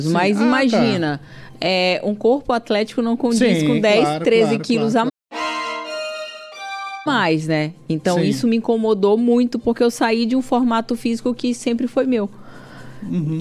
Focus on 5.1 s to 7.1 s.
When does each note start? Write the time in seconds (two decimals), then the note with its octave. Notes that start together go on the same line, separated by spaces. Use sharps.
5.31 A#3 D#4 E5 B5 C6 F6
5.85 D#5 F6
6.52 G5 D6